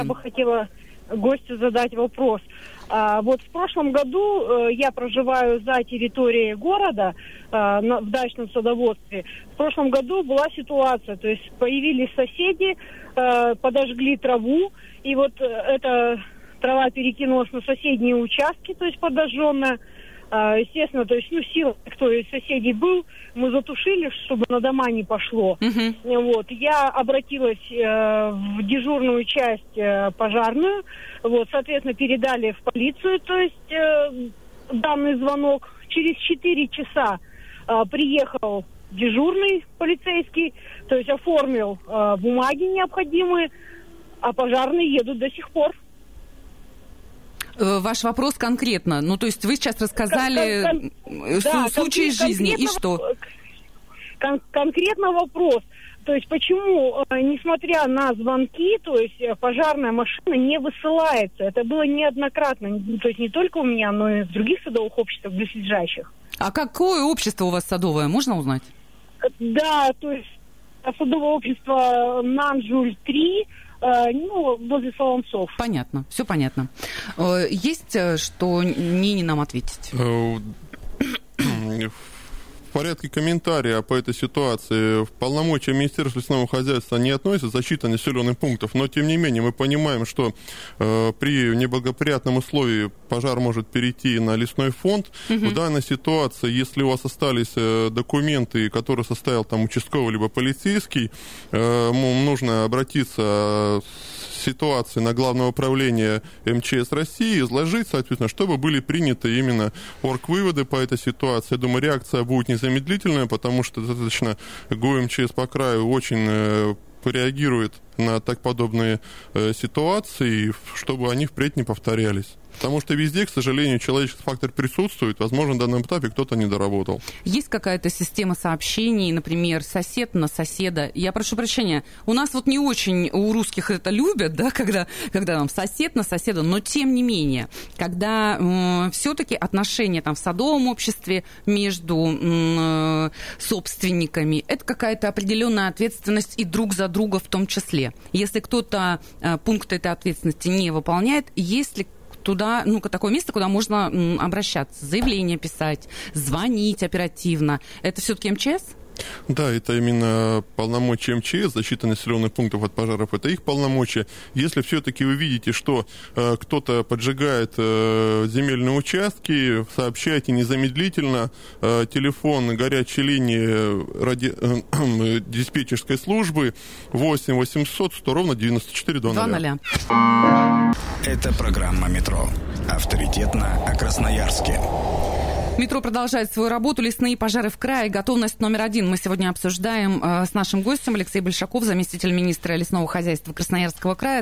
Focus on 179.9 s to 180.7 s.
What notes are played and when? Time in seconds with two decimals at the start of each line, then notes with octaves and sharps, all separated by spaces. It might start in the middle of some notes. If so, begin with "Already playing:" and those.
Already playing: A#2 G#3
180.23 D#3 A#3 C#4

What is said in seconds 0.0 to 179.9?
Я бы хотела гостю задать вопрос. А, вот в прошлом году э, я проживаю за территорией города э, на, в дачном садоводстве. В прошлом году была ситуация, то есть появились соседи, э, подожгли траву, и вот э, эта трава перекинулась на соседние участки, то есть подожженная. А, естественно, то есть, ну, сил, кто из соседей был, мы затушили, чтобы на дома не пошло. Uh-huh. Вот, я обратилась э, в дежурную часть э, пожарную, вот, соответственно, передали в полицию, то есть, э, данный звонок. Через 4 часа э, приехал дежурный полицейский, то есть оформил э, бумаги необходимые, а пожарные едут до сих пор. Э, ваш вопрос конкретно. Ну, то есть вы сейчас рассказали кон- кон- да, случай из жизни, и что? Кон- конкретно вопрос. То есть почему, э, несмотря на звонки, то есть э, пожарная машина не высылается? Это было неоднократно. То есть не только у меня, но и в других садовых обществах близлежащих. А какое общество у вас садовое, можно узнать? Да, то есть садовое общество Нанжуль-3, Э, ну, возле Солонцов. Понятно, все понятно. Э, есть э, что Нине нам ответить? В порядке комментария по этой ситуации в полномочия Министерства лесного хозяйства не относится защита населенных пунктов, но тем не менее мы понимаем, что э, при неблагоприятном условии пожар может перейти на лесной фонд. Угу. В данной ситуации, если у вас остались э, документы, которые составил там участковый либо полицейский, э, нужно обратиться с ситуацией на Главное управление МЧС России, изложить, соответственно, чтобы были приняты именно орг-выводы по этой ситуации. Я думаю, реакция будет незамедлительная, потому что достаточно ГУМЧС по краю очень э, реагирует на так подобные ситуации, чтобы они впредь не повторялись. Потому что везде, к сожалению, человеческий фактор присутствует. Возможно, на данном этапе кто-то не доработал. Есть какая-то система сообщений, например, сосед на соседа? Я прошу прощения, у нас вот не очень у русских это любят, да, когда, когда там сосед на соседа, но тем не менее, когда э, все-таки отношения там в садовом обществе между э, собственниками, это какая-то определенная ответственность и друг за друга в том числе. Если кто-то э, пункт этой ответственности не выполняет, есть ли туда, ну, такое место, куда можно обращаться, заявление писать, звонить оперативно. Это все-таки МЧС? Да, это именно полномочия МЧС, защита населенных пунктов от пожаров, это их полномочия. Если все-таки вы видите, что э, кто-то поджигает э, земельные участки, сообщайте незамедлительно. Э, телефон горячей линии ради, э, диспетчерской службы 8 800 100 ровно 94 00. 2